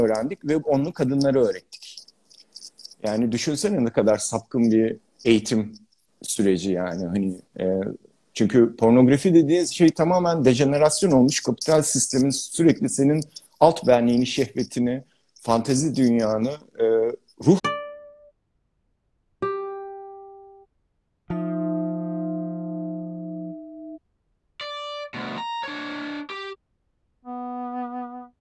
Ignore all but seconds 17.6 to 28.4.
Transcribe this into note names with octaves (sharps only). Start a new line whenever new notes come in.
D5
G4
F3 D#4 E5
D5
D2 B2
A#5
D4 C#5
G4
B3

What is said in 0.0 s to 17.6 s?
öğrendik ve onu kadınlara öğrettik. Yani düşünsene ne kadar sapkın bir eğitim süreci yani hani e, çünkü pornografi dediğiniz şey tamamen dejenerasyon olmuş kapital sistemin sürekli senin alt benliğini, şehvetini, fantezi dünyanı, e, ruh